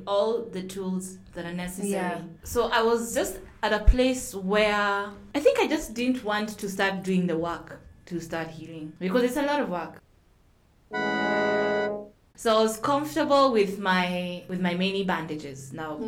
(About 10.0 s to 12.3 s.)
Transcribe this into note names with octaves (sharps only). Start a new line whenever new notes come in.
A1 G#3 F#5 B5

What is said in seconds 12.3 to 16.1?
So I was comfortable with my with my many bandages. Now mm.